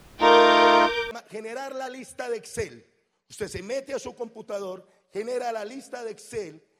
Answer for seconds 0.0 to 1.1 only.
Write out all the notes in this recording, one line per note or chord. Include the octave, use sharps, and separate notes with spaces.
A3 D#4 F4 A#4 D6 G6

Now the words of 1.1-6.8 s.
generar la lista de Excel. Usted se mete a su computador, genera la lista de Excel